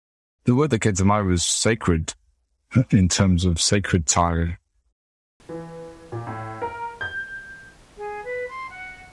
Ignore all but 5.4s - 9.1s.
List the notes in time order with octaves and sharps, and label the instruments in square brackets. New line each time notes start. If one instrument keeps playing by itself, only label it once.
[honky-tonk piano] E3
A#2
A2
A#4
G6
[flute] G#4
B4
C6
F#5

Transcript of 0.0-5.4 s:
The word that came to mind was sacred in terms of sacred time.